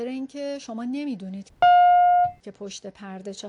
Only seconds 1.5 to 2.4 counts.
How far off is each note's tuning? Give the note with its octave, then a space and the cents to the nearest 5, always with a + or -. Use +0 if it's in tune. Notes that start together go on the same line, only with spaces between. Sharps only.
F5 +35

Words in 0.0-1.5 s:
اینکه شما نمی‌دونید